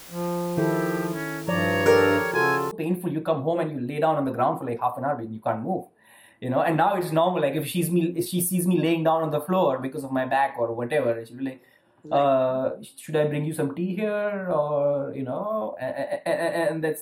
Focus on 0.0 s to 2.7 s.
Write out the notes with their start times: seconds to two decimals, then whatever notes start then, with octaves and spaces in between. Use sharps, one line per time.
0.10 F3
0.57 D#3 E4 G4 A4
1.12 C#4
1.48 G2 F3 C#5 D5 A#5
1.86 G4 A4 A#4 D5
2.34 C#3 F4 F#4 A4 G#5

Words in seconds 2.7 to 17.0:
painful. You come home and you lay down on the ground for like half an hour and you can't move. You know and now it's normal. Like if she's me if she sees me laying down on the floor because of my back or whatever she'll be like uh, should I bring you some tea here, or you know, and, and, that's